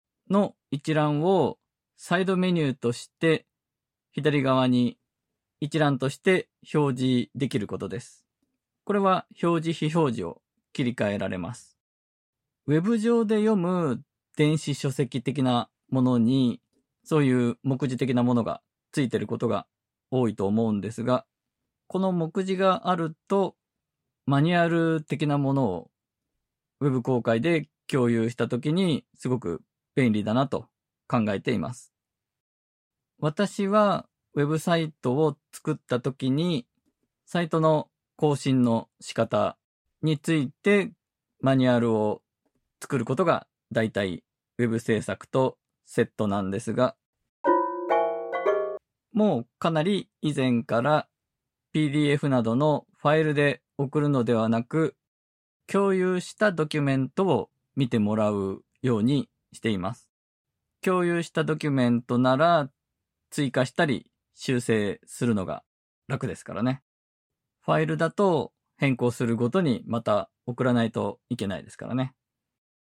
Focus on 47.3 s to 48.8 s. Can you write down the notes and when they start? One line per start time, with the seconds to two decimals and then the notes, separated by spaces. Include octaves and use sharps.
47.44 E4 F4 C5 C#5 A#5
47.89 A#4 C5 E5 G5 G#5 C#6
48.33 C5 F5 C#6
48.46 G4 G#4 B4 D#5 C#6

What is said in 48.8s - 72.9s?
もうかなり以前から PDF などのファイルで送るのではなく、共有したドキュメントを見てもらうようにしています。共有したドキュメントなら追加したり修正するのが楽ですからね。ファイルだと変更するごとにまた送らないといけないですからね。